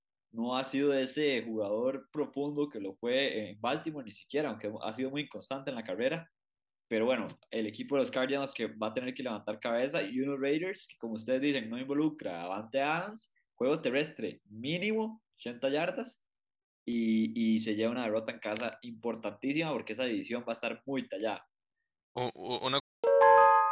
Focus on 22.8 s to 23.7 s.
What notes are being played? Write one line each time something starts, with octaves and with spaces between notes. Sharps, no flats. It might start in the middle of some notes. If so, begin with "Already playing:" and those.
A#4 C#5
A5 C6 G#6
D#6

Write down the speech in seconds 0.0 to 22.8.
No ha sido ese jugador profundo que lo fue en Baltimore ni siquiera, aunque ha sido muy constante en la carrera. Pero bueno, el equipo de los Cardinals que va a tener que levantar cabeza y unos Raiders que, como ustedes dicen, no involucra a Avante Adams, juego terrestre mínimo, 80 yardas, y, se lleva una derrota en casa importantísima porque esa división va a estar muy tallada. Una